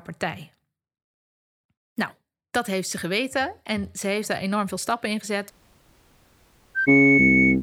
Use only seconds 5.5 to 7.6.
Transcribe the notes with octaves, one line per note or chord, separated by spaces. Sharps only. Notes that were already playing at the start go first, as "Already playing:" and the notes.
G6
C#3 C#7
C2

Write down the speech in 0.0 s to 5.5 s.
partij. Nou, dat heeft ze geweten en ze heeft daar enorm veel stappen in gezet.